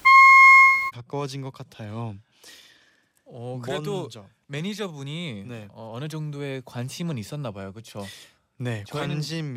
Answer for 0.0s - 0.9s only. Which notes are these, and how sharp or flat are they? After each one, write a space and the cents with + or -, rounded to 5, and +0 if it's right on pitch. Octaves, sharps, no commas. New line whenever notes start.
C6 +45